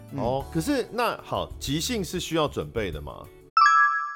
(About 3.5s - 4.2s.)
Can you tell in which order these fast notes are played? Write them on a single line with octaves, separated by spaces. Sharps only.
E6 D6 G#6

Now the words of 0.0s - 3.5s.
嗯、哦，可是那好，即兴是需要准备的吗？